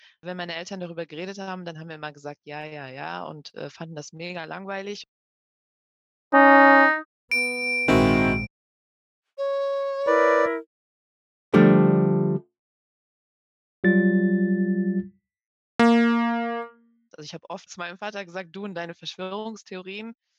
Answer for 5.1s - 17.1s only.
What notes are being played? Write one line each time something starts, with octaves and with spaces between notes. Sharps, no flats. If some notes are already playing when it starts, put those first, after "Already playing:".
C#4 D#4
B3 D7
A#1 G#2 D#3 G#3 C4 E4 F#4
C#5
E4 A#4 B4 D5
D3 F3 G3 A3 D4
F#3 G3 F4 A6
A#3